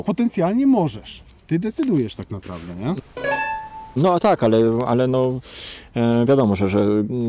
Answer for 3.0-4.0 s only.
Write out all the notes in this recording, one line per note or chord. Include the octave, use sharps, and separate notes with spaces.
B4
C#5
A5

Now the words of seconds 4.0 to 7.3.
No tak, ale, ale no e, wiadomo, że, że